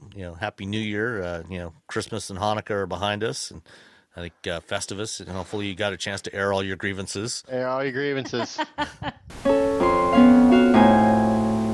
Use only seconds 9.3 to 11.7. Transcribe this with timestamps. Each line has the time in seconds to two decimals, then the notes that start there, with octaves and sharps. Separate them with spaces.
9.45 C#4 A4
9.80 F2 C6
10.13 B3 C#4 F5
10.51 F#4 F5
10.74 A2 D#4 C5 G#5